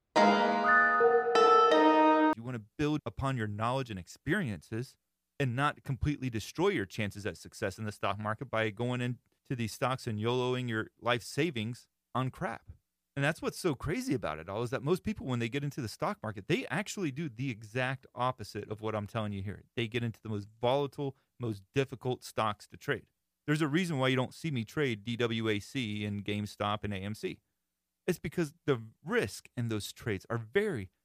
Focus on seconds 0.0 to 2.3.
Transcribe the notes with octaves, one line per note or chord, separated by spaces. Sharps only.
G#3 A#3 B4
D#6 F#6 A6
A#4 F#5
A4
D#4 D#5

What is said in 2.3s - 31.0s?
You want to build upon your knowledge and experiences and not completely destroy your chances at success in the stock market by going into these stocks and YOLOing your life savings on crap. And that's what's so crazy about it all is that most people, when they get into the stock market, they actually do the exact opposite of what I'm telling you here. They get into the most volatile, most difficult stocks to trade. There's a reason why you don't see me trade DWAC and GameStop and AMC. It's because the risk in those trades are very,